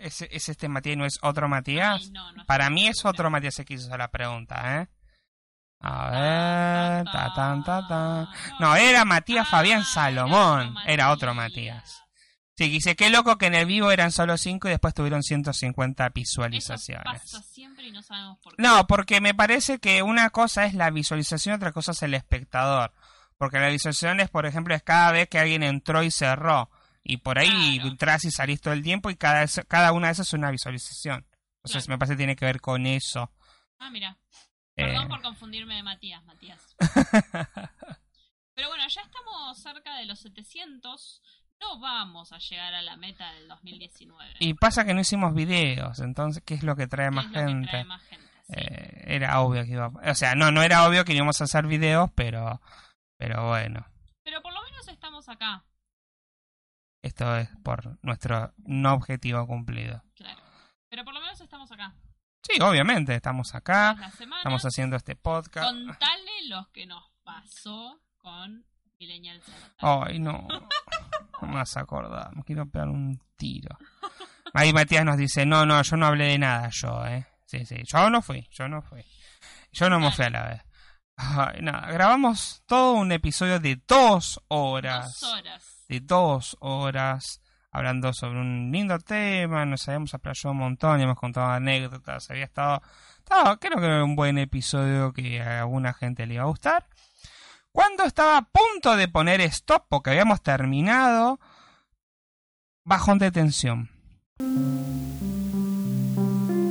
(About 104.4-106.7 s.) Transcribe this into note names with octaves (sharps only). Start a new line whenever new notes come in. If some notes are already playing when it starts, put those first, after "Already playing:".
Already playing: C4
C#3
C#2
G3
G3
C3
G3
F4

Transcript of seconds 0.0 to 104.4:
¿Es, es este Matías y no es otro Matías? Ay, no, no Para mí es segura. otro Matías el que hizo la pregunta, ¿eh? A ver, ta tan ta tan. No, era Matías Ah, Fabián Salomón, era otro Matías. Sí, dice, qué loco que en el vivo eran solo 5 y después tuvieron 150 Eso visualizaciones. pasa siempre y no sabemos por qué. No, porque me parece que una cosa es la visualización, otra cosa es el espectador. Porque la visualización es, por ejemplo, es cada vez que alguien entró y cerró. Y por ahí Claro. entras y salís todo el tiempo y cada, cada una de esas es una visualización. Entonces Claro. me parece que tiene que ver con eso. Ah, mira. Eh, Perdón por confundirme de Matías, Matías. Pero bueno, ya estamos cerca de los 700. No vamos a llegar a la meta del 2019. y pasa que no hicimos videos, entonces, ¿qué es lo que trae ¿Qué más es lo que gente? trae más gente? Sí. Eh, era obvio que iba O sea, no, no era obvio que íbamos a hacer videos, pero, pero bueno. Pero por lo menos estamos acá. Esto es por nuestro no objetivo cumplido. Claro. Pero por lo menos estamos acá. Sí, obviamente, estamos acá, estamos haciendo este podcast. Contale lo que nos pasó con Millennial. Ay, no. No me vas a acordar, me quiero pegar un tiro. Ahí Matías nos dice, no, no, yo no hablé de nada, yo, eh. Sí, sí, yo no fui, yo no fui. Yo no me fui a la vez. Ay, nada, grabamos todo un episodio de dos horas. Dos horas. De dos horas hablando sobre un lindo tema, nos habíamos aplayado un montón, y hemos contado anécdotas, había estado, creo que era un buen episodio que a alguna gente le iba a gustar. Cuando estaba a punto de poner stop, porque habíamos terminado, bajón de tensión,